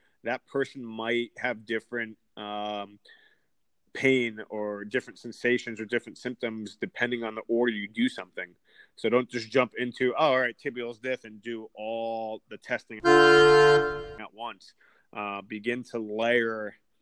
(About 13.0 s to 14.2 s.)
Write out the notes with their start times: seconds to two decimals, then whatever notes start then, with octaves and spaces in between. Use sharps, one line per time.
13.05 D3 F4 F6 G6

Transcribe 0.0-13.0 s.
That person might have different um, pain or different sensations or different symptoms depending on the order you do something. So don't just jump into, oh, all right, tibial's this and do all the testing